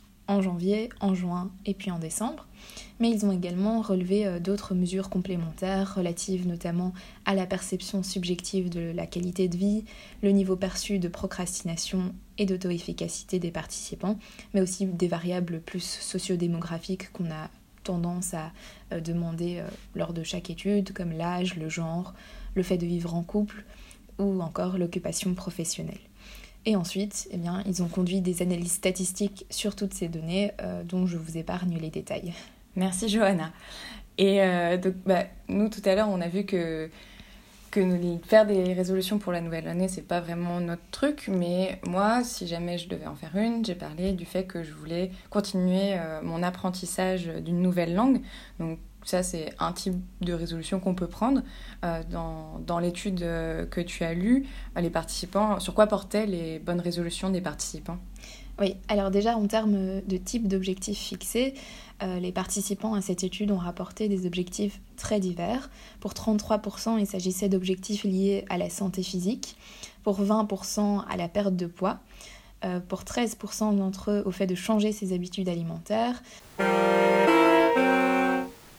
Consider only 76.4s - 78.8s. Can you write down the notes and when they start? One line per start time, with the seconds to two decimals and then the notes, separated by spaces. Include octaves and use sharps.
76.60 F3 G3 A#4 C5
77.27 F3 C#4 E4
77.76 F#3 C4